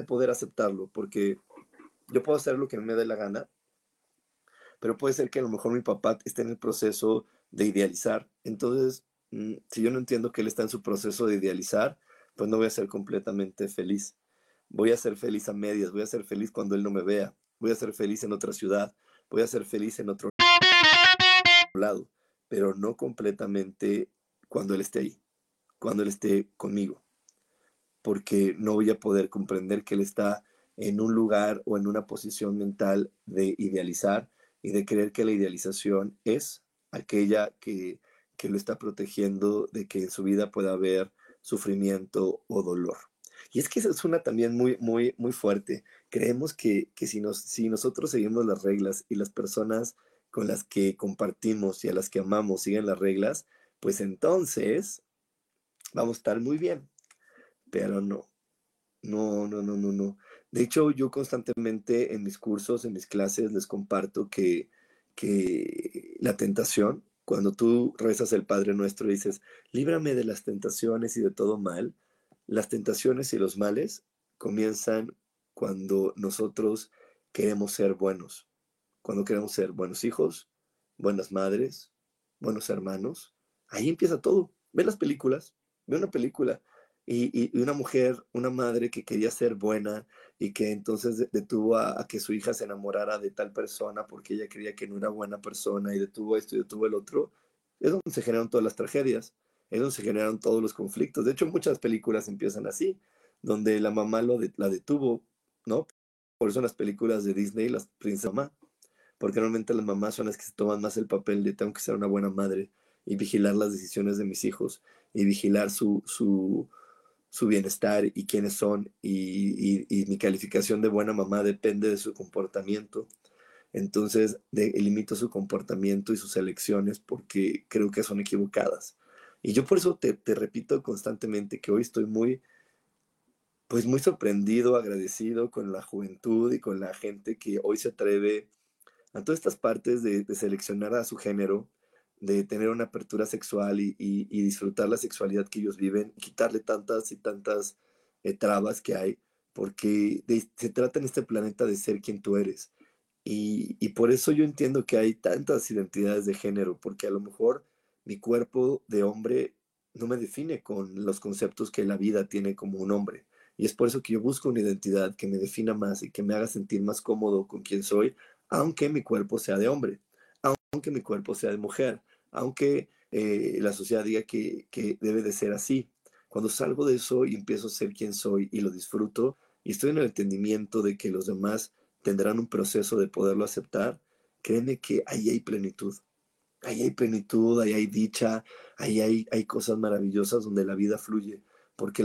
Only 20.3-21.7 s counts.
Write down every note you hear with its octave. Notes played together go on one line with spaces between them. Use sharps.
F4
F#4
F4
D#4
F4
F#4
F#4
F4